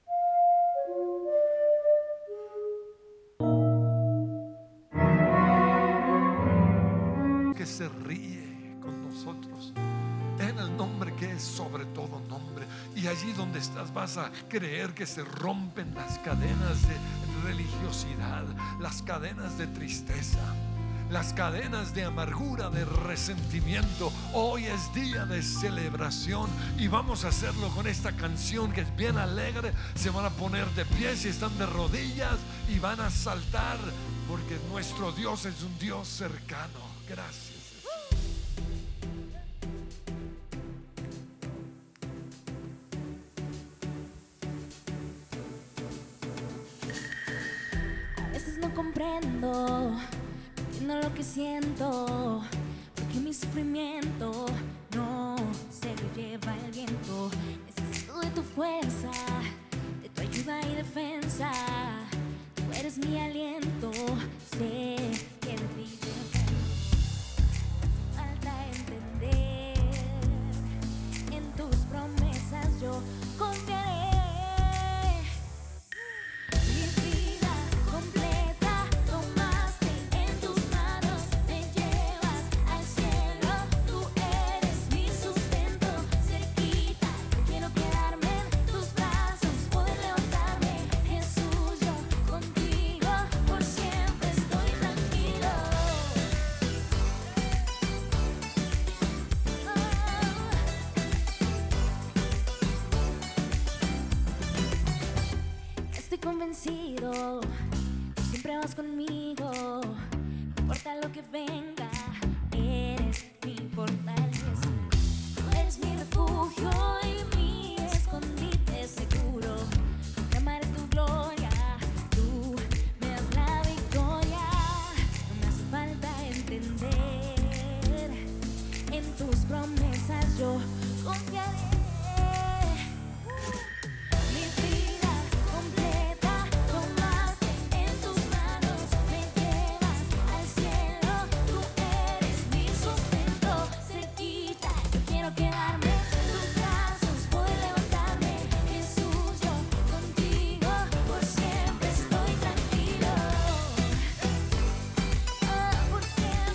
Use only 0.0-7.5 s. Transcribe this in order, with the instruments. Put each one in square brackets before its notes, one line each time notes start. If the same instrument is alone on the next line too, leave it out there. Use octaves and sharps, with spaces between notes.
[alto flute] F5
C#5
F4
D5
G#4
[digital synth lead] A#2 [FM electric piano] D#4 E5
[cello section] E2 B2 D#3 F#3 E5
F#3 B3 F4 F#4
F#3 C4 C#5
F2 G#2 F3 G3 B3
E2
C#4